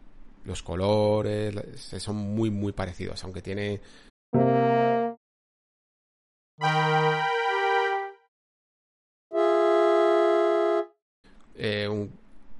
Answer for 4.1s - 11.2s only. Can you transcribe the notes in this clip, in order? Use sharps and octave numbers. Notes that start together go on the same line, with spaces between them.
C3 A#3
D#3 A#4 G5 B5
G4
F4 G#4 E5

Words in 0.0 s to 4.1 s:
Los colores son muy muy parecidos, aunque tiene